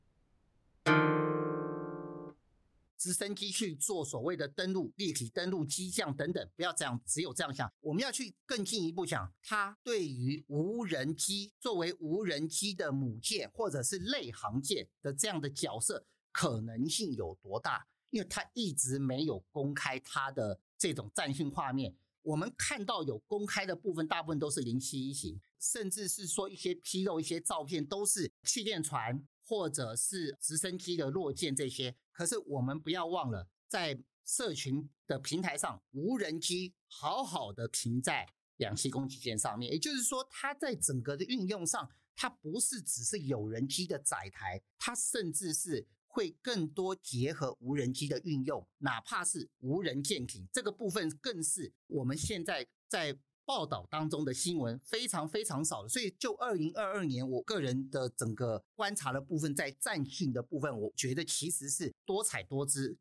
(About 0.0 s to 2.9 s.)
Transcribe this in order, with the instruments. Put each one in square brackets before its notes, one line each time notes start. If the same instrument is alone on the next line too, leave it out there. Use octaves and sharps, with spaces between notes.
[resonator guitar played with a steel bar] D3 D#3 F3